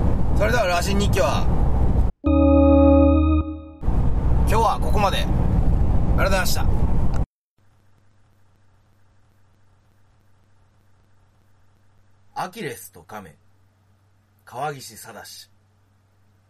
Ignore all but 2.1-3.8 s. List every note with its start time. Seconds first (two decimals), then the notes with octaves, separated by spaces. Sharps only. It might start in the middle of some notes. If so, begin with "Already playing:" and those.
2.26 D#2 C#4 D#4 D#6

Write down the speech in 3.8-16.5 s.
今日はここまで。ありがとうございました。アキレスとカメ川岸貞